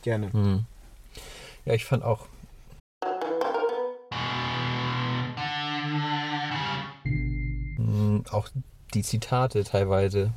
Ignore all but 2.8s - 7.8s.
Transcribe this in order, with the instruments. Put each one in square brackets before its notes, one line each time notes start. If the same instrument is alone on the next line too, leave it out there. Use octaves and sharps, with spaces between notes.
[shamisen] F#3
E3
C4
A#4
B3
[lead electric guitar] B2 G#3
D3
C#3 G3
[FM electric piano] G#1 B2 D3 C7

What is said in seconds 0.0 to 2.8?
gerne. Mhm. Ja, ich fand auch,